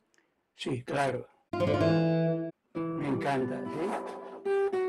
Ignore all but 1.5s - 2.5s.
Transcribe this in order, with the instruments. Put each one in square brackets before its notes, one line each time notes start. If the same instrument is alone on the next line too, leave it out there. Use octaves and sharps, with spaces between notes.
[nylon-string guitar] F4
F3
D3
F4
E3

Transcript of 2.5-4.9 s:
Me encanta. ¿sí?